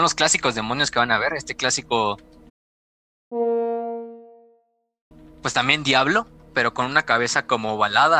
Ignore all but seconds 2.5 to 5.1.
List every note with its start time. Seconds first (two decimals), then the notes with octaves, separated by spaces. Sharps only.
3.33 A#3